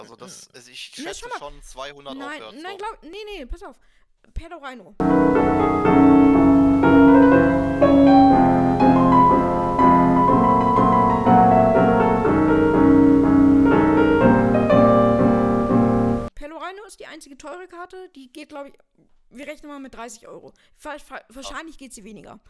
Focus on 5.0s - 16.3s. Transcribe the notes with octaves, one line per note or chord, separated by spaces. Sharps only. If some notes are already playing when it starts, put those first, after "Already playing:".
Already playing: D#3 F#3 A3 C#4
B4
F#2 D#3 F#3 A3 C#4 A4
G#4
F#2 D#3 F#3 A3 C#4 A4
F#2 C#3 E3
F#2 C#3 E3 A#4
B4
C5
B4
F#2 C#3 E3 C5
F#2 C#3 E3 C#5
G5
F2 C3 F3 G#3 C4
F2 C3 F3 G#3 C4 G#5
C6
B5
F2 C3 F3 G#3 C4
F2 C3 F3 G#3 C4 B5
B5
A#2 F#3 A3 C4 C6
B5
B5
A#2 F#3 A3 C4 C6
B5
A#5
A#2 F#3 A3 C4 F#5
E5
A#2 F#3 A3 C4 A#4
A4
F#2 D#3 G#3 C#4 A4
A#4
F#2 D#3 G#3 C#4
F#2 D#3 G#3 C#4
A#4
F#2 D#3 G#3 C#4 A4
A#4
A#2 G3 C4 C5
D#5
A#2 G3 C4 D5
A#2 G3 C4
A#2 G3 C4